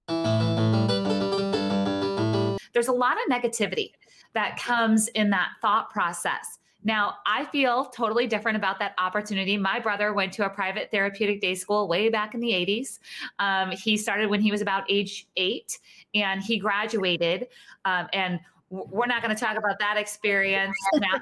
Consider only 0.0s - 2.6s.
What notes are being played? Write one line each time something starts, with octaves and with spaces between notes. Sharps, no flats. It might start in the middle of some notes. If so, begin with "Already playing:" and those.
E3
A2 E4
E3
A2
G3
G3 B4
G2 A4
G3
G4
G3
G2 A4
G2
G2
G3
A2
G3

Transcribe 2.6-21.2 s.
There's a lot of negativity that comes in that thought process. Now, I feel totally different about that opportunity. My brother went to a private therapeutic day school way back in the 80s. Um, he started when he was about age eight and he graduated. Um, and we're not going to talk about that experience now.